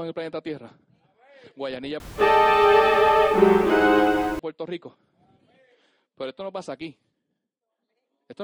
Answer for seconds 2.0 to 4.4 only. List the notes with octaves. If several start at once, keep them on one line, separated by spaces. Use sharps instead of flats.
G#4 A4 D5 D#5 G5 A5
F#3 G#3 G4 A4
D#4 E4 G#4 C5 F#5